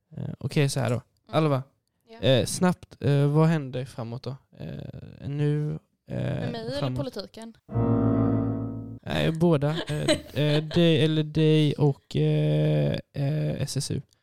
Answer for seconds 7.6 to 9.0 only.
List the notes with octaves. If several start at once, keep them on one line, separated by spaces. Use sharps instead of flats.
A1 A#2